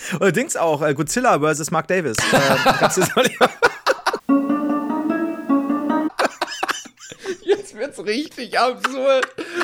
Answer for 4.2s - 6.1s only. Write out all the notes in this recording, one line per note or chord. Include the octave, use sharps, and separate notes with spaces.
C#4
D4
D4
D#4
E4
C#4
D4
D#4